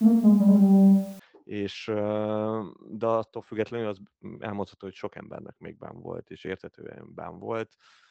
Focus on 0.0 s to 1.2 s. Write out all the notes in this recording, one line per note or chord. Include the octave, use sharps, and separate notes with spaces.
A3
A#3
G#3
G3
G#3
G3